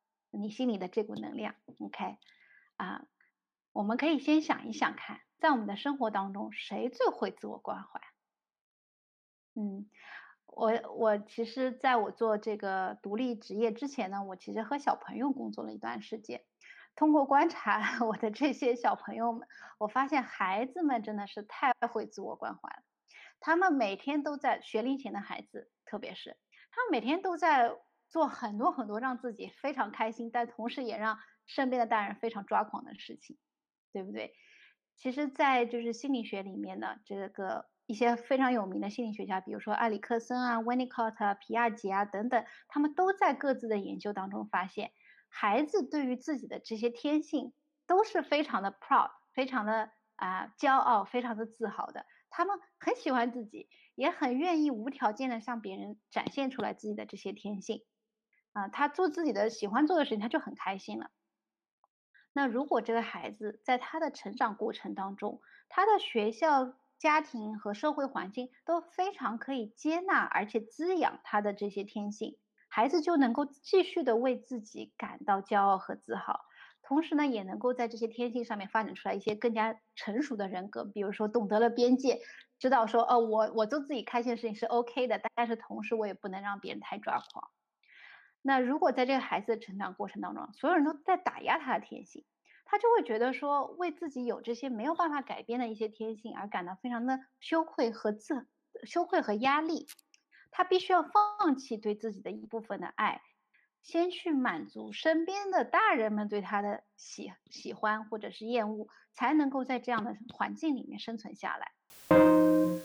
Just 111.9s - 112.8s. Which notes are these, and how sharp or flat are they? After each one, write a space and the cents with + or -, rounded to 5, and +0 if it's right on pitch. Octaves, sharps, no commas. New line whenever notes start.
F3 +0 D#4 +0 C5 +0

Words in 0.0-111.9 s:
你心里的这股能量。OK，啊，我们可以先想一想看。在我们的生活当中，谁最会自我关怀？嗯，我我其实在我做这个独立职业之前呢，我其实和小朋友工作了一段时间。通过观察 我的这些小朋友们，我发现孩子们真的是太会自我关怀了。他们每天都在学龄前的孩子，特别是他们每天都在做很多很多让自己非常开心，但同时也让身边的大人非常抓狂的事情，对不对？其实，在就是心理学里面呢，这个一些非常有名的心理学家，比如说埃里克森啊、温尼科特、皮亚杰啊等等，他们都在各自的研究当中发现，孩子对于自己的这些天性 都是非常的 proud，非常的啊骄傲，非常的自豪的。他们很喜欢自己，也很愿意无条件的向别人展现出来自己的这些天性。啊，他做自己的喜欢做的事情，他就很开心了。那如果这个孩子在他的成长过程当中，他的学校、家庭和社会环境都非常可以接纳而且滋养他的这些天性，孩子就能够继续的为自己感到骄傲和自豪，同时呢，也能够在这些天性上面发展出来一些更加成熟的人格，比如说懂得了边界，知道说，哦，我我做自己开心的事情是 OK 的，但是同时我也不能让别人太抓狂。那如果在这个孩子的成长过程当中，所有人都在打压他的天性，他就会觉得说，为自己有这些没有办法改变的一些天性而感到非常的羞愧和自羞愧和压力。他必须要放弃对自己的一部分的爱，先去满足身边的大人们对他的喜喜欢或者是厌恶，才能够在这样的环境里面生存下来。